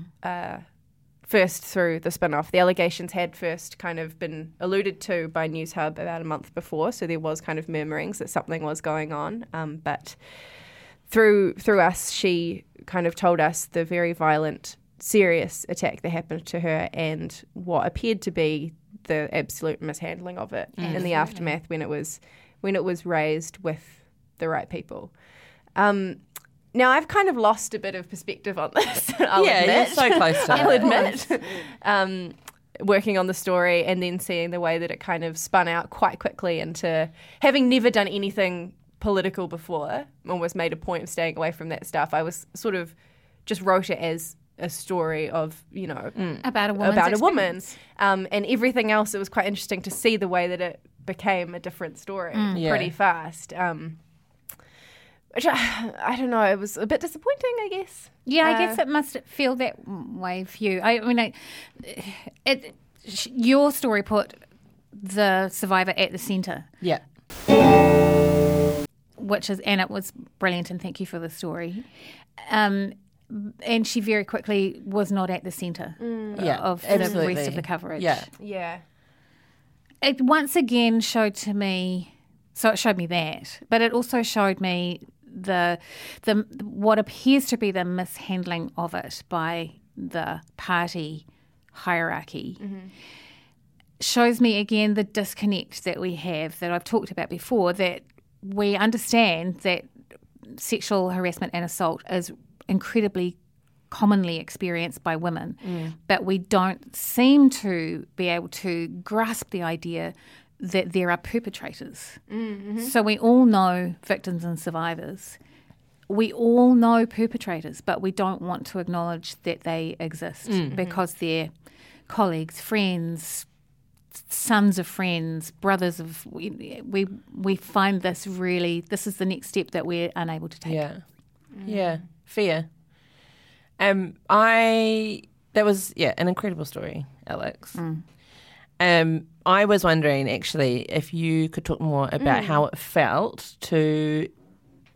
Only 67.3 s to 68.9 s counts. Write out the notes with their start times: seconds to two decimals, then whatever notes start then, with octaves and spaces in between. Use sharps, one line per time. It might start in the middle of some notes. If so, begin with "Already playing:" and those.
67.48 G#3 C#4 F#4 A4
67.60 F2 D3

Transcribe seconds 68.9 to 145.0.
which is, and it was brilliant, and thank you for the story. Um, and she very quickly was not at the centre mm. uh, Yeah, of the rest of the coverage. Yeah. Yeah. it once again showed to me so it showed me that but it also showed me the the what appears to be the mishandling of it by the party hierarchy mm-hmm. shows me again the disconnect that we have that I've talked about before that we understand that sexual harassment and assault is incredibly commonly experienced by women, mm. but we don't seem to be able to grasp the idea that there are perpetrators. Mm-hmm. So we all know victims and survivors. We all know perpetrators, but we don't want to acknowledge that they exist mm-hmm. because they're colleagues, friends, sons of friends, brothers of we, we we find this really this is the next step that we're unable to take. Yeah. Yeah. Mm. Fear. Um, I that was yeah an incredible story, Alex. Um, I was wondering actually if you could talk more about how it felt to